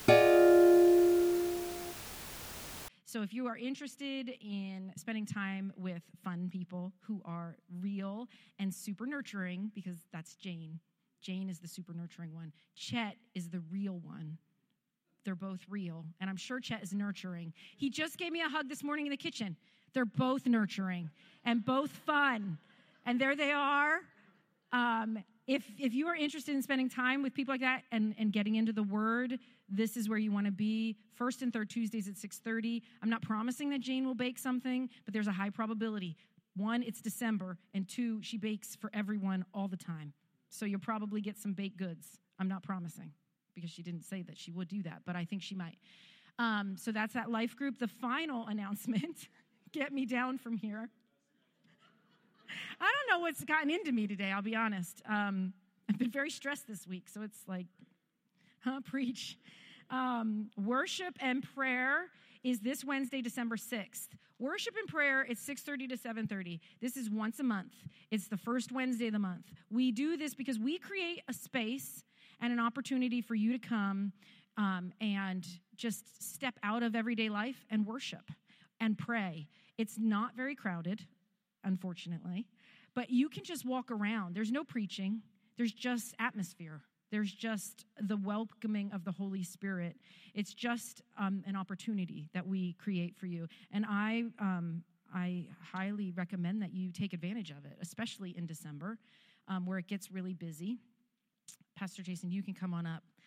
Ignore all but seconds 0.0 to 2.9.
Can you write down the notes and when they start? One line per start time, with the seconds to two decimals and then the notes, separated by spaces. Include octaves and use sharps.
0.08 F4 G#4 D5 D#5 F#5